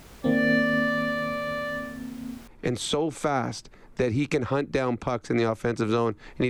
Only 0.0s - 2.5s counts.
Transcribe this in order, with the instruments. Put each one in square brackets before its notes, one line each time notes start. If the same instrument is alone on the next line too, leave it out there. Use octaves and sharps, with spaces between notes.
[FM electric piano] D#3 A#3 C4 [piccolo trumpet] D5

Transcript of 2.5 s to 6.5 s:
and so fast that he can hunt down pucks in the offensive zone, and he